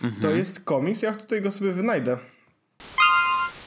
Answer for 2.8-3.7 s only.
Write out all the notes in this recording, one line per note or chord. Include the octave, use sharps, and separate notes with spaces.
C6 D#6 F6